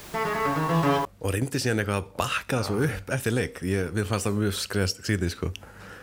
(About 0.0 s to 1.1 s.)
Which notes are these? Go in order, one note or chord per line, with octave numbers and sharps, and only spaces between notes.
A3
G#3
A3
C#3
D#3
E3
C#3